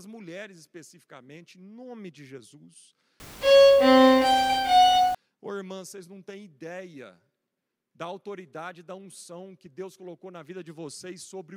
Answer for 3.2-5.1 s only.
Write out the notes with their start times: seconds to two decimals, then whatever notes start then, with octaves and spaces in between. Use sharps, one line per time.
3.43 C#5
3.80 C4
4.23 G5
4.66 F#5